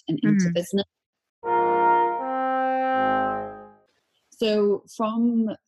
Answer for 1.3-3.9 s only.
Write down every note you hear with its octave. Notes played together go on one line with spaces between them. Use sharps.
A#1 G#2 G#3 F4 A#4
C4
G#1 G#2 G#3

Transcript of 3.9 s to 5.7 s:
So, from,